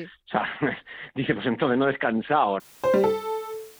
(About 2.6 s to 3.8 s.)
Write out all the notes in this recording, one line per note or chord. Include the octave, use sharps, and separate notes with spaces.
C5
G3
A4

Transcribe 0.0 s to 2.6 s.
O sea, dice, pues entonces no he descansado,